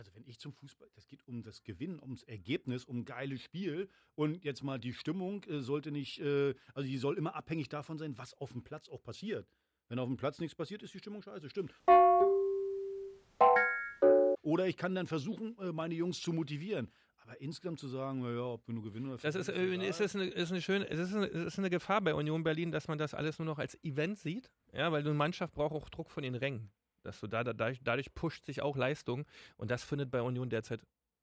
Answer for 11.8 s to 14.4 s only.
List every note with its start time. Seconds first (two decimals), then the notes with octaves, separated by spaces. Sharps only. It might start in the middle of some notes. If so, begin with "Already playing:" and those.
11.88 F#4 F5 C#6
12.20 G4
13.41 B4 E5 F#5 G5 A5 C6
13.56 F6 G#6 A#6 C#7
14.02 D4 F#4 A4 C#5